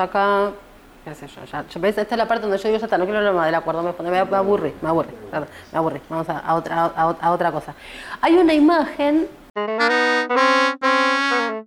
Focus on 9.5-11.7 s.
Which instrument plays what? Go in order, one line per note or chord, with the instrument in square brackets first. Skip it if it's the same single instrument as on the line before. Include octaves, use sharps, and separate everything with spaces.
[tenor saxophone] G#3
A3
[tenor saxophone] A#3 [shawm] D4
[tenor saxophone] B3 [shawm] D#4
[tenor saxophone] B3
[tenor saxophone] C4 [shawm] C#4
[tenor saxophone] C4 [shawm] C#4
[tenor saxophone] B3
A#3
A3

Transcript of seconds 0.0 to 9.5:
acá, qué sé yo, ya, ¿ves? esta es la parte donde yo digo, ya está, no quiero hablar más del acuerdo, me, me, me aburrí, me aburrí, me aburrí, vamos a, a otra, a, a otra cosa. Hay una imagen